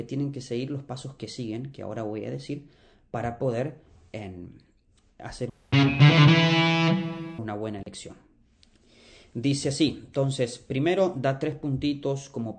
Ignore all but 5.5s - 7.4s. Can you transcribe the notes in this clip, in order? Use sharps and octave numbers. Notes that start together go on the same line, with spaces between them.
C#3
D3
E3
D3
E3